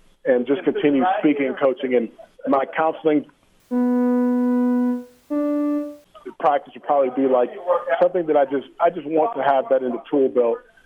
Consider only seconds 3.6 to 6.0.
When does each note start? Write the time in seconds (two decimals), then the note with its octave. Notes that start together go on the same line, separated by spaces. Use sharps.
3.71 B3
5.30 D4